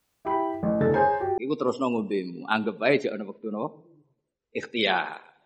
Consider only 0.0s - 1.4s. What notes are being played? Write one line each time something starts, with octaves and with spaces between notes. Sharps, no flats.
E4 G4 G5 B5
A1
E2 D3 A4 A6
G#4 C5 C#5 G#5 A#5
F#4 G4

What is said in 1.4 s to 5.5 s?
Terus ngombemu. Anggap aja jek ana wektu napa? Ikhtiar.